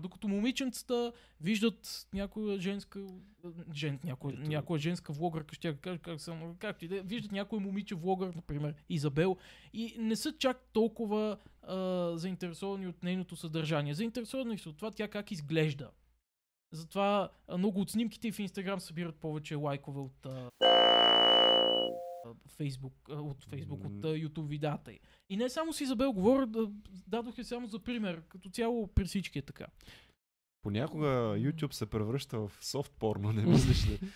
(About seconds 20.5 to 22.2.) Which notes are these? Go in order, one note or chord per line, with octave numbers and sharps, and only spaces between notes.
A#1 C5 F5 F#7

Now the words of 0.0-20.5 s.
Докато момиченцата виждат някоя женска, жен, някоя, някоя женска влогърка, ще кажа как съм, както и да е, виждат някой момиче влогър, например, Изабел, и не са чак толкова а, заинтересовани от нейното съдържание. Заинтересовани са от това тя как изглежда. Затова много от снимките в Инстаграм събират повече лайкове от